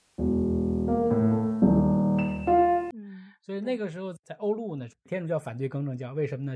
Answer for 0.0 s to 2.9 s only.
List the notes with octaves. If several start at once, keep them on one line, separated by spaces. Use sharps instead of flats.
E1
A#3
A2
A3
D#1
E7
F4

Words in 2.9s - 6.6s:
嗯所以那个时候在欧陆呢，天主教反对更正教，为什么呢？